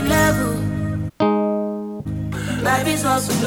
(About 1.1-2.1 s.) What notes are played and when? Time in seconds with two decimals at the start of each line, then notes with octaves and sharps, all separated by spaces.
1.20 G#3 D#4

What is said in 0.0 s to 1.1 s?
level.